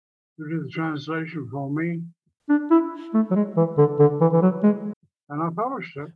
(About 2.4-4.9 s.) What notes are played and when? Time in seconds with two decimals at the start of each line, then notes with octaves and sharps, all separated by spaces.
2.50 D4
2.71 E4
3.14 A3
3.31 F#3
3.36 G#3
3.57 E3
3.78 D3
4.00 D3
4.21 E3
4.33 E3
4.42 F#3
4.64 G#3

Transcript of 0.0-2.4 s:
who did the translation for me,